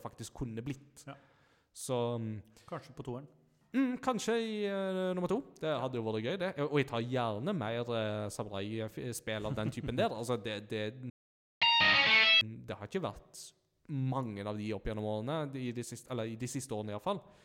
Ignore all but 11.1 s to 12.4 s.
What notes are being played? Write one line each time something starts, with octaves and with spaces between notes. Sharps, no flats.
A#5
G2 D#5
C#4
A3
E5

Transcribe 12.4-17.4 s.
det har ikke vært mange av de opp gjennom årene, i de siste, eller i de siste årene iallfall.